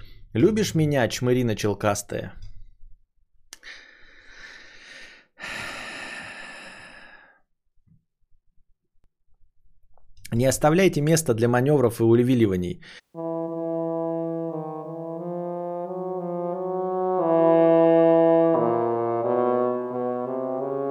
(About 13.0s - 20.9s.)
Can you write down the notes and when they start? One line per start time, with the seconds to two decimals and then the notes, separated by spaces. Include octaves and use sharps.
13.15 E3
13.49 E3
14.50 D#3
14.85 E3
15.18 F3
15.86 F#3
16.20 F3
16.54 F#3
17.21 E3
18.57 A#2
19.25 B2
19.92 B2
20.27 C3
20.60 C#3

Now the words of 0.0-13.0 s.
«Любишь меня, чмырина челкастая?» Не оставляйте места для маневров и увиливаний.